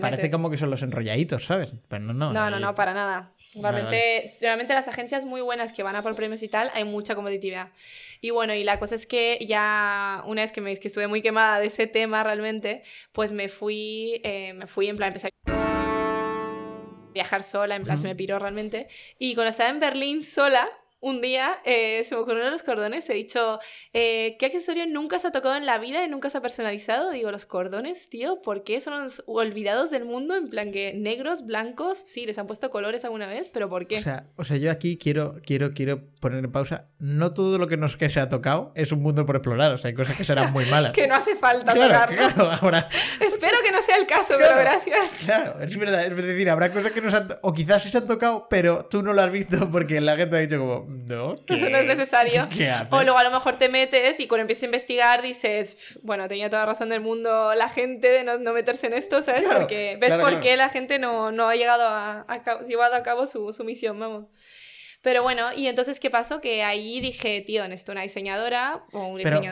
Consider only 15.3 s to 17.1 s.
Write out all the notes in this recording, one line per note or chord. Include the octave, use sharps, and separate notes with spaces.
C#2 F#2 A2 A3 D#4 A#4 C#5 E5